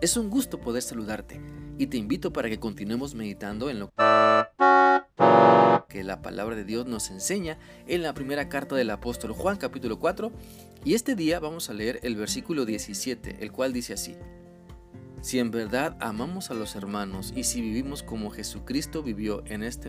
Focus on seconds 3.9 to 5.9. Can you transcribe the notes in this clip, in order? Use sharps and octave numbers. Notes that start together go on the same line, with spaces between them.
A2 A3 D5 E6
C#4 F#4
A#2 C#3 E3 F#3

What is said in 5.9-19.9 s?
que la palabra de Dios nos enseña en la primera carta del apóstol Juan capítulo 4 y este día vamos a leer el versículo 17, el cual dice así. Si en verdad amamos a los hermanos y si vivimos como Jesucristo vivió en este